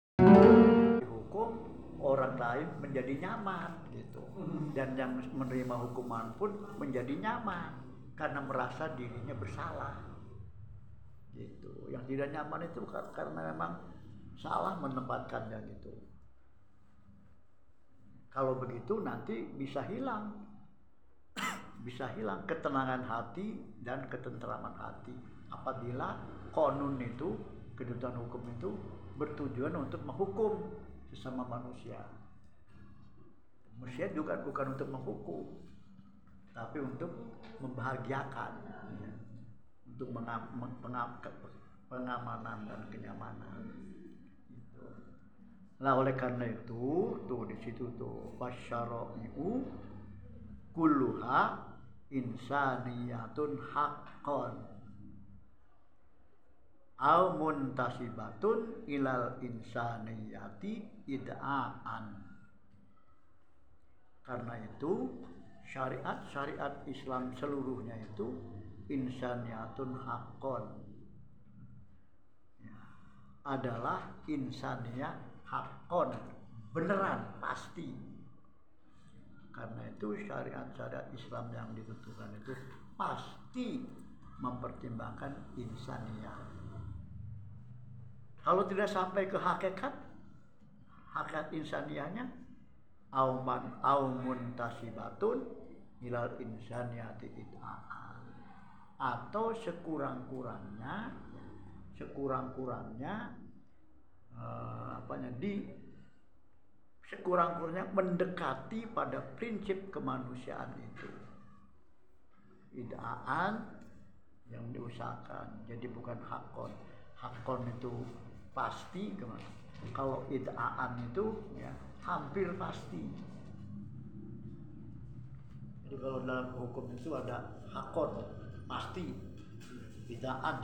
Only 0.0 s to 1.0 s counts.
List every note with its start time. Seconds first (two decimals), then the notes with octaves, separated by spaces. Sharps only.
0.19 F#3
0.27 G3
0.34 A4
0.42 A#3